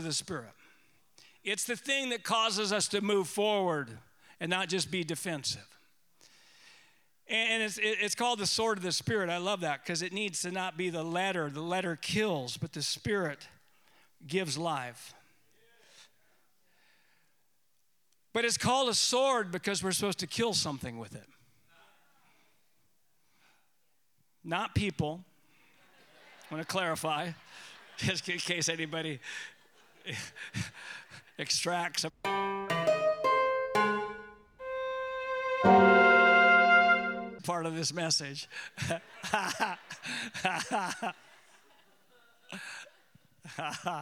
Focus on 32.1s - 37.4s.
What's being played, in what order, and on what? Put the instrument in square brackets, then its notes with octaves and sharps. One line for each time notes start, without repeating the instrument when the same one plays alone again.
[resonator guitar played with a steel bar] G3
E3
D#5
C5
G#3
[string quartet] C5
[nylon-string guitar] G3 A#3 F#4 [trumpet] F5